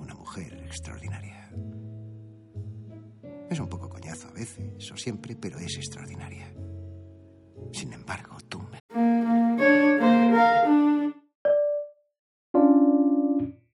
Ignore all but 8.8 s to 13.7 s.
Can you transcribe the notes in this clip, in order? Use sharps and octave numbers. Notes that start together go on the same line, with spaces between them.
A#3
A#3
D4 C#5
A#3 C5
A#4 F5
D4
D5
C#4 D4 F4 D5